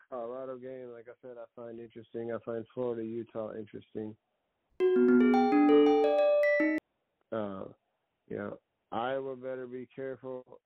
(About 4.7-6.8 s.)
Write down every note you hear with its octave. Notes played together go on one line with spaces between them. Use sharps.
F#4
B3
B3
G#4
G5
D4
A4
G5
D5
D5
B6
D#4